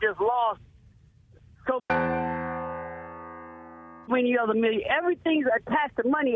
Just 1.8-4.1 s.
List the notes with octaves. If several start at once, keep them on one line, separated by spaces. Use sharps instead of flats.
E2 C5 F#5 A5 F#6 D7